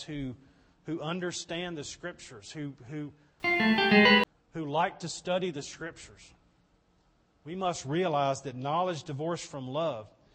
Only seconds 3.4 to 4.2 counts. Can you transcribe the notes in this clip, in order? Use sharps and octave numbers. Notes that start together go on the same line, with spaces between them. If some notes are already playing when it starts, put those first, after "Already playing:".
F4
A3
G4
G#3
B4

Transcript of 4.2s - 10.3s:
who like to study the Scriptures. We must realize that knowledge divorced from love